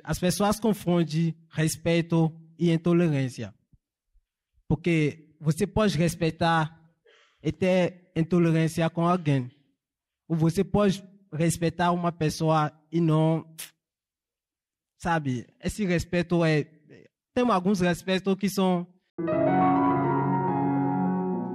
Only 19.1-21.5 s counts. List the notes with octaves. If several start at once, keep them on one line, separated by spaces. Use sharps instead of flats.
E3
D#5
C#3 E5
F#3 F#5
C#3 C#6
C#3 B5
C#3 B5
C#3 A#5
F#3
F#3 A#5
C#3 G#5
F#3
F#3
F#3
F#3
F#3
B2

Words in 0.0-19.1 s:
As pessoas confundem respeito e intolerância. Porque você pode respeitar e ter intolerância com alguém. Ou você pode respeitar uma pessoa e não. Sabe? Esse respeito é. Tem alguns respeitos que são